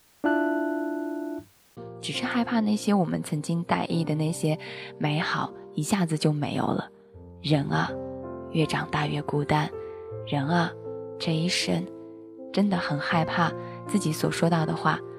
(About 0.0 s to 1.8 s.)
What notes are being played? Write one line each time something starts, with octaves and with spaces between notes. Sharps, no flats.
D4 E4 F4 E5 A5 F#6